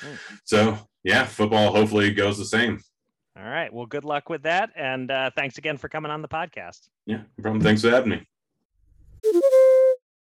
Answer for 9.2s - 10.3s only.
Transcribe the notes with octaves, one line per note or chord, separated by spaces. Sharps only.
A4
F4
C#5
C5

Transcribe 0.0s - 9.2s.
So yeah, football hopefully goes the same. All right. Well, good luck with that, and uh, thanks again for coming on the podcast. Yeah, no problem. Thanks for having me.